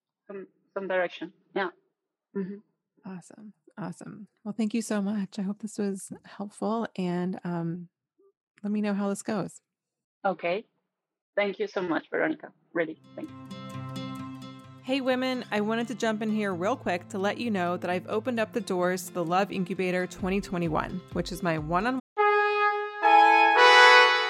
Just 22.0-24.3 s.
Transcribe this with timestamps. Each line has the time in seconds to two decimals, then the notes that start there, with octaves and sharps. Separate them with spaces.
22.19 G#4
23.02 E4 A4 G#5
23.55 F#4 G#4 A4 B4